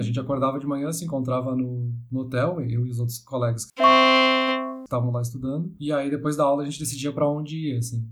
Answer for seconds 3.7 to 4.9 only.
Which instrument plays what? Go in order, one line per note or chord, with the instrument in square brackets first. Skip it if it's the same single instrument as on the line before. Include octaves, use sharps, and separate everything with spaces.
[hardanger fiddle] C4 [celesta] E5 C#6